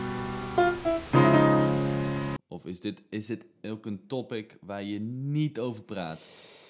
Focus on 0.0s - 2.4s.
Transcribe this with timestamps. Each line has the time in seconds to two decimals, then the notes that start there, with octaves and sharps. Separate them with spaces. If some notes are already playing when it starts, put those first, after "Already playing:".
Already playing: B2 G3
0.58 F4
0.85 E4
1.13 C#3 F3 G#3 D#4
1.24 E4
1.34 D#4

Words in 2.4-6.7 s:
Of is dit, is dit ook een topic waar je niet over praat?